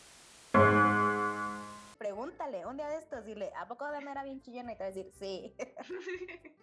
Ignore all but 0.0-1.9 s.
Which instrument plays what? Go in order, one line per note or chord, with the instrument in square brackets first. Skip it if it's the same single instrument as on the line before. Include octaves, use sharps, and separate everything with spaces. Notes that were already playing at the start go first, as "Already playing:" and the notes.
[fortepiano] G#2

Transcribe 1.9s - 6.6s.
Pregúntale un día de estos, dile, ¿a poco Dana era bien chillona? Y te va a decir, sí.